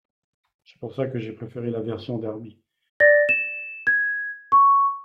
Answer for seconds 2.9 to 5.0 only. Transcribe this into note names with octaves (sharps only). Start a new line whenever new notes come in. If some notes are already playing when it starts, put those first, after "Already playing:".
D5 A6 A#6
E7
G#6
C#6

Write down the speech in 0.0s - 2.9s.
C'est pour ça que j'ai préféré la version d'Arby.